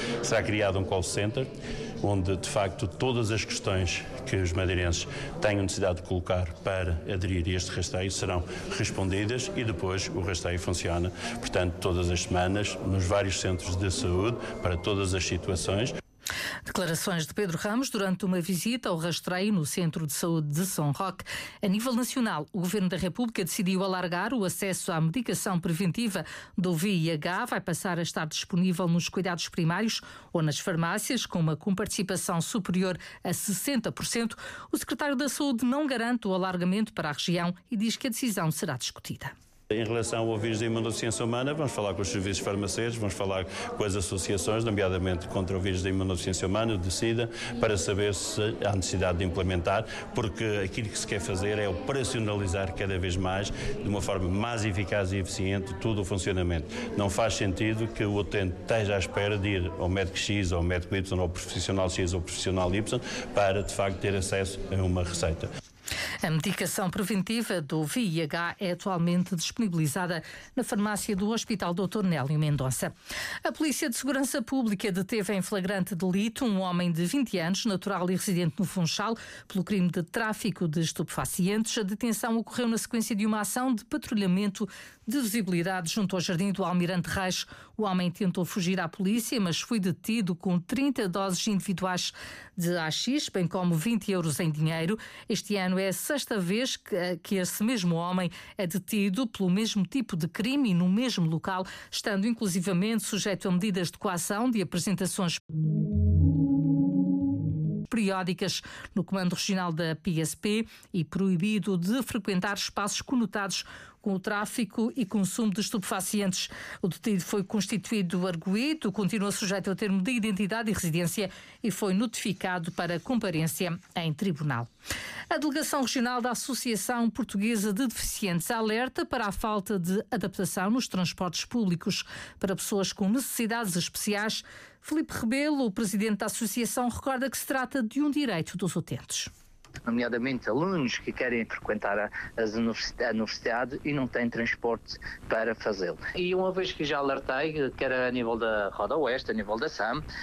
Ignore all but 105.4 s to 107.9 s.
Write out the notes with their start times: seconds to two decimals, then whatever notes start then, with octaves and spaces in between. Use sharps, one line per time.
105.49 D#3
105.64 G#3
105.78 G#3
105.93 F2
106.07 D#3
106.21 C#4
106.35 C#4
106.49 D#3
106.64 C#4
106.78 F#3
106.93 C#4
107.06 C#4
107.21 G#2
107.35 D#3
107.50 D#3
107.64 G#3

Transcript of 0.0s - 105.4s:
Será criado um call center onde de facto todas as questões que os madeirenses tenham necessidade de colocar para aderir a este rasteio serão respondidas e depois o rasteio funciona, portanto, todas as semanas nos vários centros de saúde para todas as situações. Declarações de Pedro Ramos durante uma visita ao rastreio no Centro de Saúde de São Roque. A nível nacional, o Governo da República decidiu alargar o acesso à medicação preventiva do VIH. Vai passar a estar disponível nos cuidados primários ou nas farmácias, com uma comparticipação superior a 60%. O secretário da Saúde não garante o alargamento para a região e diz que a decisão será discutida. Em relação ao vírus da imunodeficiência humana, vamos falar com os serviços farmacêuticos, vamos falar com as associações, nomeadamente contra o vírus da imunodeficiência humana, de SIDA, para saber se há necessidade de implementar, porque aquilo que se quer fazer é operacionalizar cada vez mais, de uma forma mais eficaz e eficiente, todo o funcionamento. Não faz sentido que o utente esteja à espera de ir ao médico X, ao médico Y, ao profissional X ou ao profissional Y, para de facto ter acesso a uma receita. A medicação preventiva do VIH é atualmente disponibilizada na farmácia do Hospital Dr. Nélio Mendonça. A Polícia de Segurança Pública deteve em flagrante delito um homem de 20 anos, natural e residente no Funchal, pelo crime de tráfico de estupefacientes. A detenção ocorreu na sequência de uma ação de patrulhamento de visibilidade junto ao Jardim do Almirante Reis. O homem tentou fugir à polícia, mas foi detido com 30 doses individuais de AX, bem como 20 euros em dinheiro. Este ano é sexta vez que, que esse mesmo homem é detido pelo mesmo tipo de crime e no mesmo local, estando inclusivamente sujeito a medidas de coação de apresentações